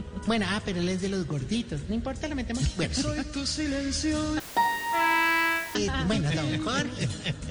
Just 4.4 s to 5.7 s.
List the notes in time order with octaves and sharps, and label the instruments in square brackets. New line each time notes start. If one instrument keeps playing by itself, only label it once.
[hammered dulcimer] A#5
[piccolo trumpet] E4